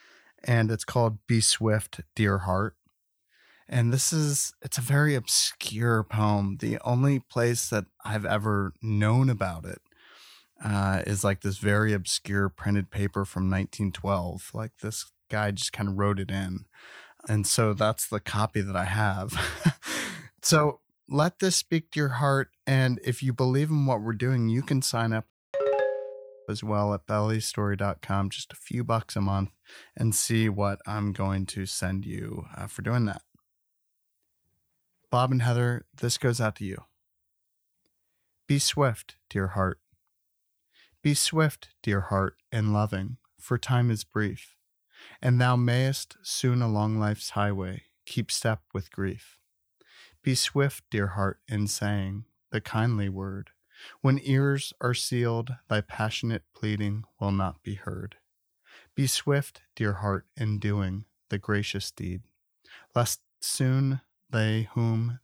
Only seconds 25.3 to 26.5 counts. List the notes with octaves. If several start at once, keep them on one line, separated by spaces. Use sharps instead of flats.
C#5
G#4
C#5
G#5
C5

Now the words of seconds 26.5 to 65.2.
as well at bellystory.com, just a few bucks a month, and see what I'm going to send you uh, for doing that. Bob and Heather, this goes out to you. Be swift, dear heart. Be swift, dear heart, and loving, for time is brief, and thou mayest soon along life's highway keep step with grief. Be swift, dear heart, in saying the kindly word. When ears are sealed, thy passionate pleading will not be heard. Be swift, dear heart, in doing the gracious deed, lest soon they whom